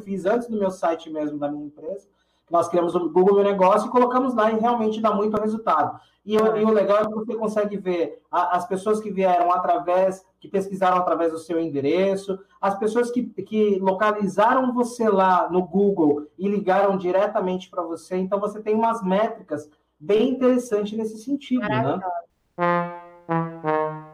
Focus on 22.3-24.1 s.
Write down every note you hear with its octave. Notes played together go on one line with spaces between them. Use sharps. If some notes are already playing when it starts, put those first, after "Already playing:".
F3
E3
D#3